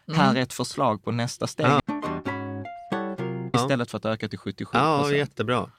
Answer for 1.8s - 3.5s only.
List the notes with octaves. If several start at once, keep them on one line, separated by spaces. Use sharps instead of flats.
A3 D4
E2 G3 D4 F#4 D#5 C6
G#2 C#4 F#4 A4 B5
F5
G3 E4 A4 C#5 F#5
C3 F#3 F4 A#4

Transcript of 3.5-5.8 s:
istället för att öka till 77 Ja, jättebra.